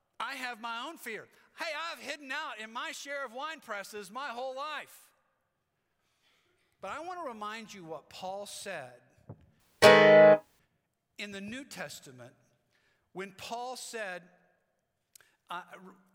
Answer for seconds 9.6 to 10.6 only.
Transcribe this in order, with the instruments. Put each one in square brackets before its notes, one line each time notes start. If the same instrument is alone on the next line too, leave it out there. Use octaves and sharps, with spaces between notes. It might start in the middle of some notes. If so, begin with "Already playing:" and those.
[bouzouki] D#3 G#3 A4 B4